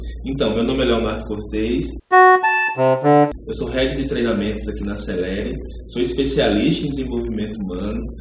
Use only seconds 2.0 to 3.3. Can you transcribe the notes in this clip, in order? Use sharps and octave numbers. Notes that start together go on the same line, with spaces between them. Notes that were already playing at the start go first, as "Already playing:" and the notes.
F#4
A5
C3
D3